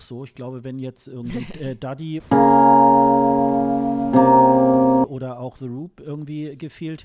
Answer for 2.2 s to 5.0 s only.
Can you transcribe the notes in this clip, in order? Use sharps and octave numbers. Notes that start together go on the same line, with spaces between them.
C#3 A#3 A#4
C3 A#3